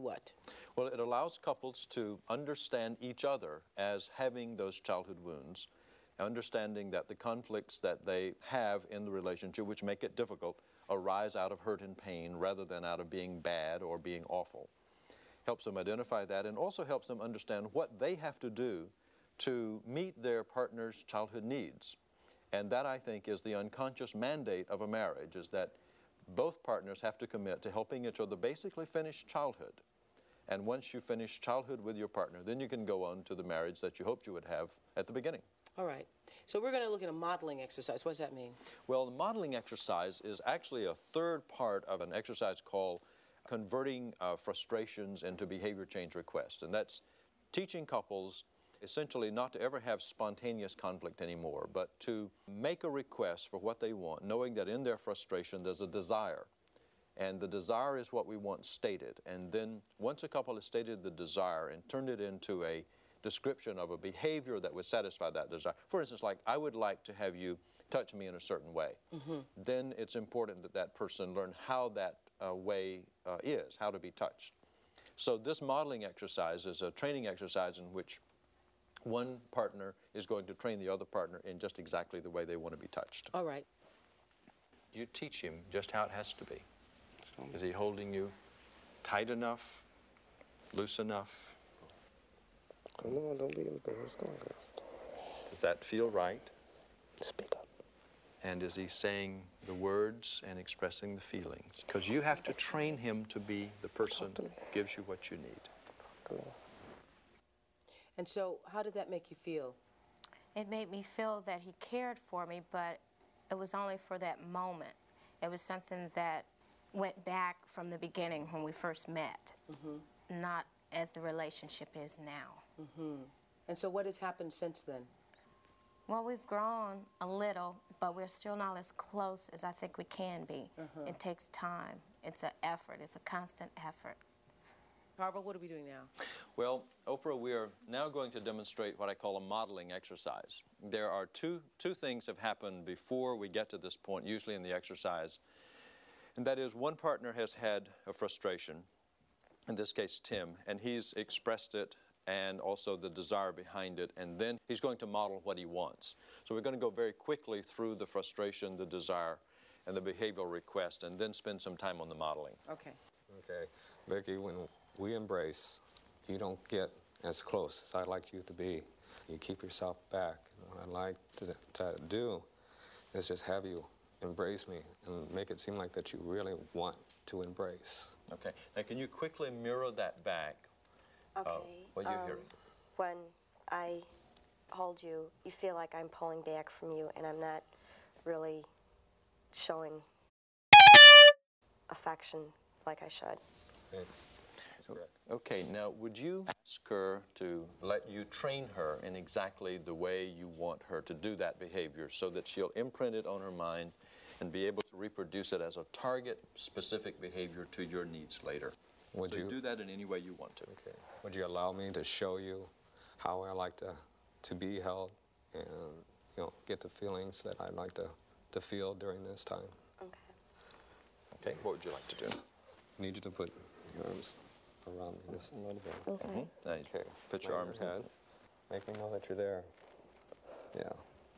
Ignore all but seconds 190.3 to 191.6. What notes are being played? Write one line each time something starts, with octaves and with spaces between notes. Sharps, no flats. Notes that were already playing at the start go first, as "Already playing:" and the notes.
G#5
G5
G#5
D5